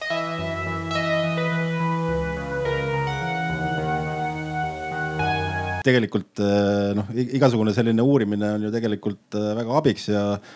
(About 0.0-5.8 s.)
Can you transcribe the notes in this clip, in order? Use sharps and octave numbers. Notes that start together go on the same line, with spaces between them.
D#5
E3 E5
F#2
E3
E5
E3 D#5
E3
B4
E3
E3
C#2
C#3
C#2 A#4
C#3
F#5
E3
D#2
D#3
D#3
D#2
D#2
D#3
F#2 G#5
D#3